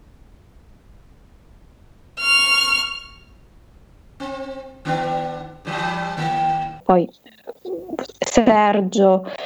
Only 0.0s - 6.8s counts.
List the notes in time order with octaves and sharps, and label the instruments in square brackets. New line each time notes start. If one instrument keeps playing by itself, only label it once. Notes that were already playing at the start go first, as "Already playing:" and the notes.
[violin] C#6 F6
[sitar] C4
D#3 B3 D4
G2 E3 G3
D#3 A#3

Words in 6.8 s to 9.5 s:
poi Sergio,